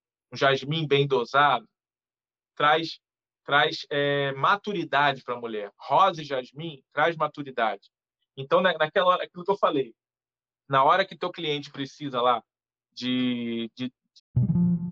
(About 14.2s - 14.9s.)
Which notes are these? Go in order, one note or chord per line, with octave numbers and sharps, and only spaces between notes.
B2
G3
E3
F3